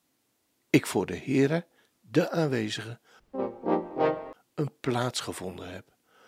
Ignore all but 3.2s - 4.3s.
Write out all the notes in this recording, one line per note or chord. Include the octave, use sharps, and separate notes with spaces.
A#2 G3 C4
G2 F3 A#3 D#4 G4
F2 C3 D#3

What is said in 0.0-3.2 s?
ik voor de Heere, de aanwezige,